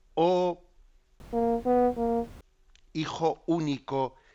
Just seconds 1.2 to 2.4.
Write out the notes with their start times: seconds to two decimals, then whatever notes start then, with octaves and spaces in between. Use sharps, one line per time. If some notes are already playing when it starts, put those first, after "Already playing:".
1.33 A#3
1.66 B3
1.97 A#3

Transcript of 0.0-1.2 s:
oh